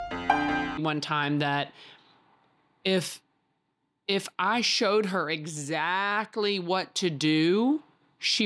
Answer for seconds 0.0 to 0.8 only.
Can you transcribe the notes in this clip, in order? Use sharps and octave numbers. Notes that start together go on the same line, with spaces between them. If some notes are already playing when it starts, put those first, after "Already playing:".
Already playing: F5
F2
D3 G5
F2